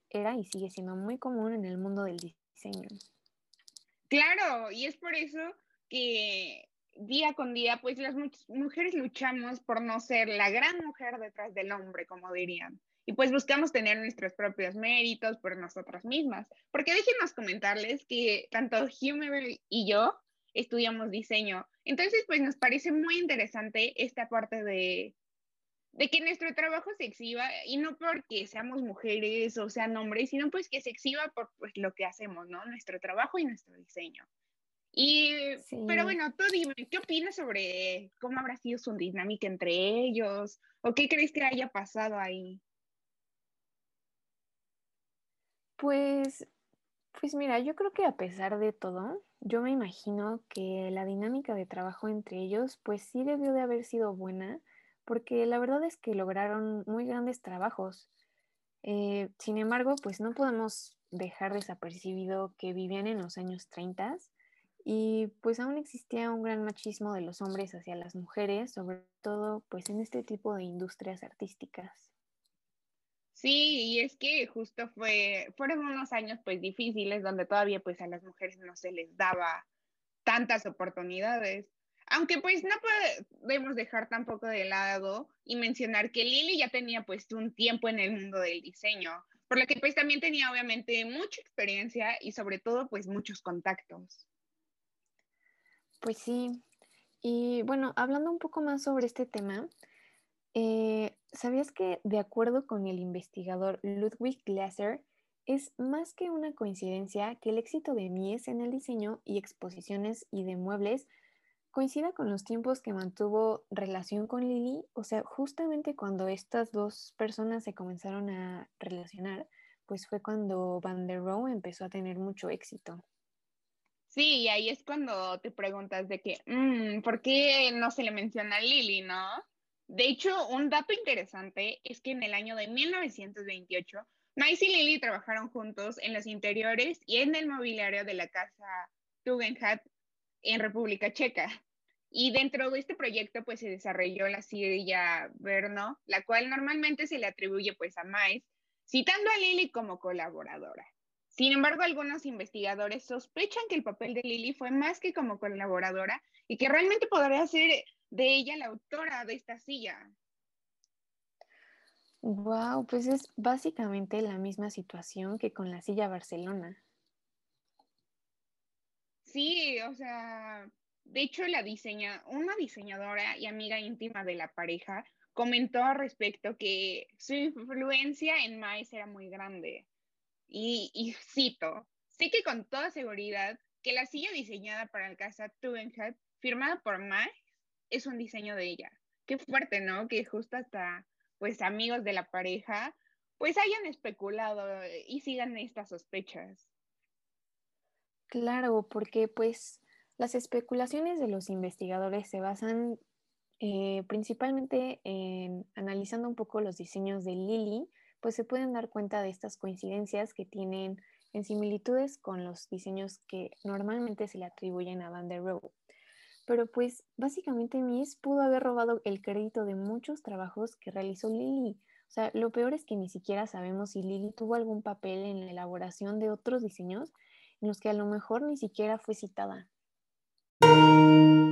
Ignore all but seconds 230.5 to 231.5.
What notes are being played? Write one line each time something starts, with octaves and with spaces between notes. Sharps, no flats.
D#3 A#4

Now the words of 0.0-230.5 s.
era y sigue siendo muy común en el mundo del diseño. Claro, y es por eso que día con día, pues las mujeres luchamos por no ser la gran mujer detrás del hombre, como dirían. Y pues buscamos tener nuestros propios méritos por nosotras mismas. Porque déjenos comentarles que tanto Hume y yo estudiamos diseño. Entonces, pues nos parece muy interesante esta parte de, de que nuestro trabajo se exhiba y no porque seamos mujeres o sean hombres, sino pues que se exhiba por pues, lo que hacemos, ¿no? Nuestro trabajo y nuestro diseño. Y, pero bueno, tú dime, ¿qué opinas sobre cómo habrá sido su dinámica entre ellos? ¿O qué crees que haya pasado ahí? Pues, pues mira, yo creo que a pesar de todo, yo me imagino que la dinámica de trabajo entre ellos, pues sí debió de haber sido buena, porque la verdad es que lograron muy grandes trabajos. Eh, sin embargo, pues no podemos dejar desapercibido que vivían en los años 30 y pues aún existía un gran machismo de los hombres hacia las mujeres, sobre todo pues en este tipo de industrias artísticas. Sí, y es que justo fue, fueron unos años pues difíciles donde todavía pues a las mujeres no se les daba tantas oportunidades. Aunque pues no podemos dejar tampoco de lado y mencionar que Lily ya tenía pues un tiempo en el mundo del diseño, por lo que pues también tenía obviamente mucha experiencia y sobre todo pues muchos contactos. Pues sí, Y bueno, hablando un poco más sobre este tema, eh, ¿sabías que de acuerdo con el investigador Ludwig Glasser, es más que una coincidencia que el éxito de Mies en el diseño y exposiciones y de muebles coincida con los tiempos que mantuvo relación con Lily? O sea, justamente cuando estas dos personas se comenzaron a relacionar, pues fue cuando Van der Rohe empezó a tener mucho éxito. Sí, y ahí es cuando te preguntas de que, mm, ¿por qué no se le menciona a Lily, no? De hecho, un dato interesante es que en el año de 1928, Mice y Lily trabajaron juntos en los interiores y en el mobiliario de la casa Tugendhat en República Checa. Y dentro de este proyecto, pues se desarrolló la silla Verno, la cual normalmente se le atribuye pues a Mice, citando a Lily como colaboradora. Sin embargo, algunos investigadores sospechan que el papel de Lily fue más que como colaboradora y que realmente podría ser de ella la autora de esta silla. Wow, pues es básicamente la misma situación que con la silla Barcelona. Sí, o sea, de hecho la diseña, una diseñadora y amiga íntima de la pareja comentó al respecto que su influencia en Mais era muy grande. Y, cito, sé que con toda seguridad que la silla diseñada para el casa Tugendhat, firmada por Mike, es un diseño de ella. Qué fuerte, ¿no? Que justo hasta, pues, amigos de la pareja, pues hayan especulado y sigan estas sospechas. Claro, porque pues las especulaciones de los investigadores se basan eh, principalmente en analizando un poco los diseños de Lily, pues se pueden dar cuenta de estas coincidencias que tienen en similitudes con los diseños que normalmente se le atribuyen a Van der Rohe. Pero pues básicamente Mies pudo haber robado el crédito de muchos trabajos que realizó Lily. O sea, lo peor es que ni siquiera sabemos si Lily tuvo algún papel en la elaboración de otros diseños en los que a lo mejor ni siquiera fue citada.